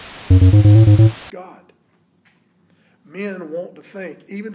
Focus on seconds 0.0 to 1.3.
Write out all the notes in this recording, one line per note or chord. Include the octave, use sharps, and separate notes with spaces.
F#2
F#2
G#2
G#2
A2
G#2
A2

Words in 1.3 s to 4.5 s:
God. Men want to think, even